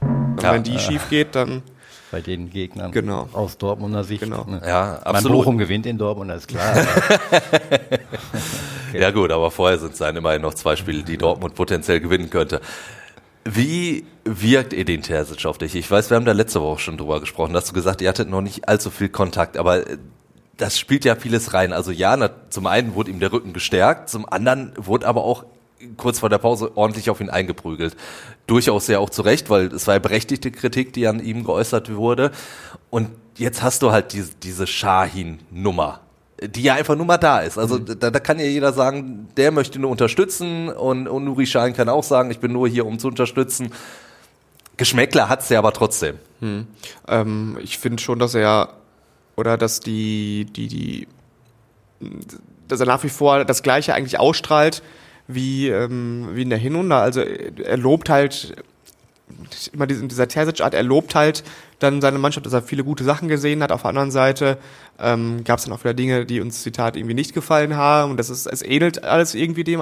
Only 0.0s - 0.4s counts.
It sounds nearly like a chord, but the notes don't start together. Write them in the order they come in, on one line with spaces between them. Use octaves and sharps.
C#3 B3 A#3